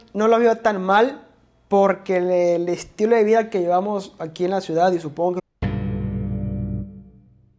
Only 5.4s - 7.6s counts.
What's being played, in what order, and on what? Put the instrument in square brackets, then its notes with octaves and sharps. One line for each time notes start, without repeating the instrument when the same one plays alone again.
[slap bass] B1 G2 A#2 D3